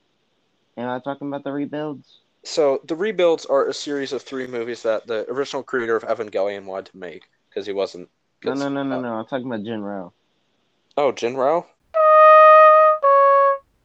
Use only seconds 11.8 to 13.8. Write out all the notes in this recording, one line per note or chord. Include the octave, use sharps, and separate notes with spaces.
D#5
C#5